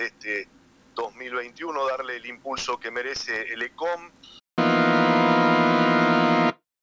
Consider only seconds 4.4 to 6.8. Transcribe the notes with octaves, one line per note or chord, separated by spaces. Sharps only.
E3 F3 A#3 B3 D#4 F4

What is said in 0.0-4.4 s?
este 2021 darle el impulso que merece el ECOM